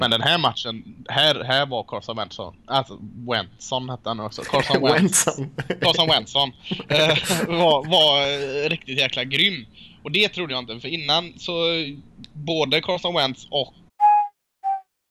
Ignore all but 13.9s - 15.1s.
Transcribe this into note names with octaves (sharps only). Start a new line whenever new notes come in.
G#5
G5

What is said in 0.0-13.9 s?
Men den här matchen, här, här var Carson Wentson. Alltså, Wentson hette han också. Carson Wentson. Carson Wentson. eh, var, var riktigt jäkla grym. Och det trodde jag inte, för innan så både Carson Wentz och